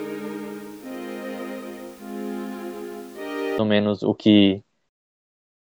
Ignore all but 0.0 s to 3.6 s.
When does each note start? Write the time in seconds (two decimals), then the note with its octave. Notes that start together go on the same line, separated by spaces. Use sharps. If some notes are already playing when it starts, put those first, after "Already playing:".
Already playing: D3 G#3 D#4 A#4
0.81 G#3 C4 F4 A#4 D#5
2.00 G#3 C4 F4 G#4
3.17 D4 G4 A#4 D#5